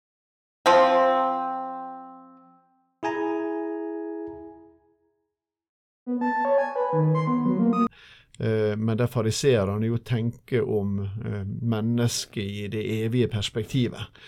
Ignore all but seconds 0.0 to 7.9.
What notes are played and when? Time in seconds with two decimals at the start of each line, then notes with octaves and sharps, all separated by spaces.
0.66 F3 C4
3.03 E4 G#4 G#5 A#5
6.06 B3
6.21 A5
6.45 C#5
6.58 G#5
6.76 B4
6.93 D#3
7.15 C6
7.27 B3
7.45 F#3
7.59 A#3
7.73 D#6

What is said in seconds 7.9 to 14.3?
Eh, men der fariseerne jo tenker om eh, mennesket i det evige perspektivet,